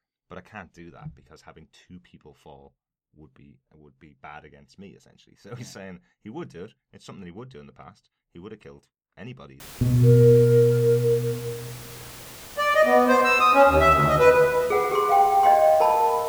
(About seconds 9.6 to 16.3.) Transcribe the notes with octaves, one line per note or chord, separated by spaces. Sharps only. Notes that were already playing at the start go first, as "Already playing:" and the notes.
B2
A#4
D5
D#5
B3
C5
E6
D#6
C#4
D#2
E5
D2
D#5
B4
G#4 F#5
G4 G#4 C6
F5 G5
D5 D#5 F5 G5 C6
A#4 A5 B5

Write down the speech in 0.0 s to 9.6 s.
but I can't do that because having two people fall would be would be bad against me essentially." So he's saying he would do it. It's something he would do in the past. He would have killed anybody